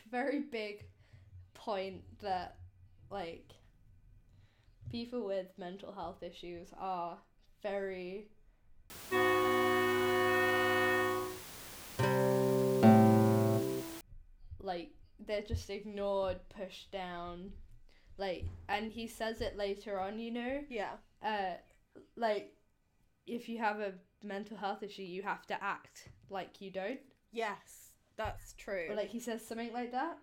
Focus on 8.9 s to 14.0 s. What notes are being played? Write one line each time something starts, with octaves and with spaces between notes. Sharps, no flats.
G#2 B3 F#4
C3 G3
A2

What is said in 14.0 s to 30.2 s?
like they're just ignored, pushed down, like, and he says it later on, you know, Yeah. uh, like if you have a mental health issue, you have to act like you don't, Yes, that's true. or like he says something like that.